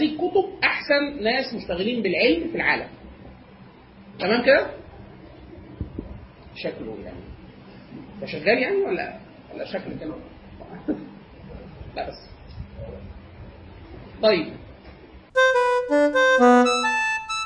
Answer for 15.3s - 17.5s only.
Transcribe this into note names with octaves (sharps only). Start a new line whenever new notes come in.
C5
B4
D4
C5
B3
E6
A5
E6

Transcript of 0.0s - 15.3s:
الكتب أحسن ناس مشتغلين بالعلم في العالم. تمام كده؟ شكله يعني ده شغال يعني ولا ولا شكله كده لا بس. طيب.